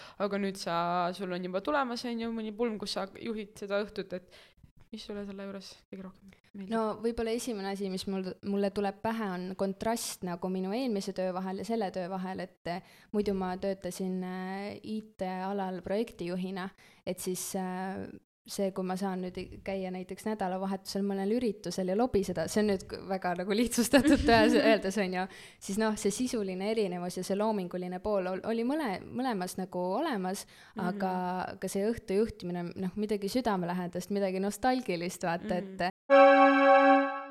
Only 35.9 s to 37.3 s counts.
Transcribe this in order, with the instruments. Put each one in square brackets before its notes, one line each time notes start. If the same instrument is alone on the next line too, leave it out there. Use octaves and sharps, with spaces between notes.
[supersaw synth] C#4 C#5 G5 E6